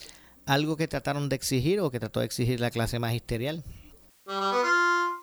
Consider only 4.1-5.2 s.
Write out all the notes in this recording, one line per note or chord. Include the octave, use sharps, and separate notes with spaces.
G3
G3
B3
F4